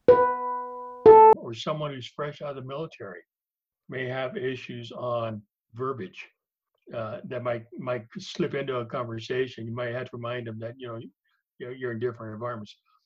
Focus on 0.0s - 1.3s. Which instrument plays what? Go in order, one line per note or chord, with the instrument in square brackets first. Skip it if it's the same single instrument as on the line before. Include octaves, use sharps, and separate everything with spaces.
[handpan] B4
A4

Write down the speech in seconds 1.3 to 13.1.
Or someone who's fresh out of the military may have issues on verbiage uh, that might might slip into a conversation. You might have to remind them that you know you're in different environments.